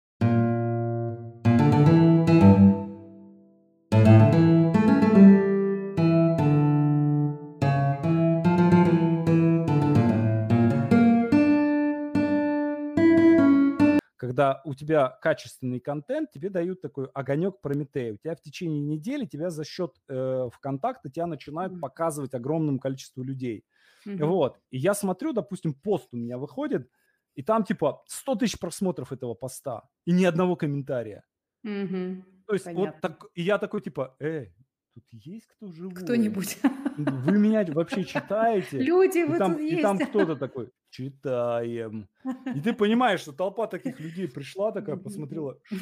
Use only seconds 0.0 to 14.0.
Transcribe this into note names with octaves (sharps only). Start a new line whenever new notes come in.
A#2
A#2
D3
D3
E3
E3
G2
A2
A2
D3
E3
A3
C#4
A3
G3
E3
D3
C#3
E3
F3
F3
F3
E3
E3
D3
D3
A#2
A2
A#2
C#3
A#3
D4
D4
E4
E4
C#4
D4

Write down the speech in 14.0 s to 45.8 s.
когда у тебя качественный контент, тебе дают такой огонек Прометея. У тебя в течение недели тебя за счет э, ВКонтакта тебя начинают Мгм. показывать огромному количеству людей. Мгм. Вот. И я смотрю, допустим, пост у меня выходит, и там типа 100 тысяч просмотров этого поста, и ни одного комментария. Мгм. То есть вот Понятно. так, и я такой типа, эй, тут есть кто живой? Кто-нибудь. Вы меня вообще читаете? Люди, вы и там, тут и есть. там кто-то такой, читаем. И ты понимаешь, что толпа таких людей пришла такая, посмотрела,